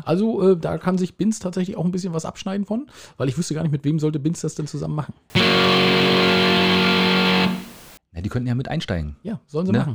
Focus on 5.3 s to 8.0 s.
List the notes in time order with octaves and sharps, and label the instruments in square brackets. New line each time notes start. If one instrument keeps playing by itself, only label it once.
[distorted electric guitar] F#3 A#3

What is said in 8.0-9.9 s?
Ja, die könnten ja mit einsteigen. Ja, sollen sie Ne, machen.